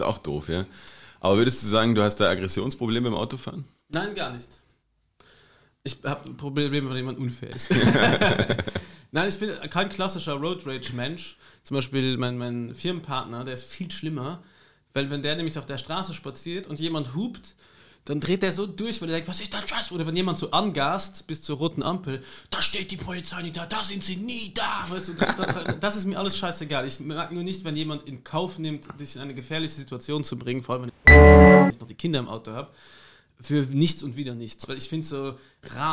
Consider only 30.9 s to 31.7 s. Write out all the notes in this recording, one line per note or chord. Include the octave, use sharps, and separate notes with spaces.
D#2 D3 F#3 C#4 B6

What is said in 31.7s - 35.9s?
ich noch die Kinder im Auto habe für nichts und wieder nichts. Weil ich finde so, Ra